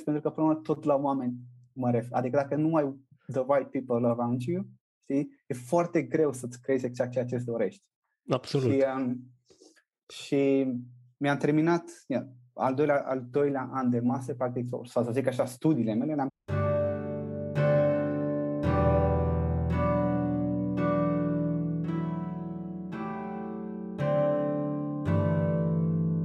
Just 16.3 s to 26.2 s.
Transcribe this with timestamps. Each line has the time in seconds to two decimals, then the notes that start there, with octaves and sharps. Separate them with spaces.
16.48 G2 D3 A3 D4 F#4
17.55 D3 A3 C4 F#4 A4
18.63 E2 B2 G3
19.70 F#3 B3 D4
20.77 E3 A3 D4 F#4
21.84 F#3 A3 E4
22.92 F#3 A3 E4 G4
23.98 D3 A3 C4
25.05 G2 E3 A3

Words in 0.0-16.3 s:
Pentru că, până tot la oameni mă refer. Adică dacă nu ai the right people around you, știi, e foarte greu să-ți creezi exact ceea ce îți dorești. Absolut. Și, um, și mi-am terminat yeah, al, doilea, al doilea an de masă, practic, sau să zic așa, studiile mele le-am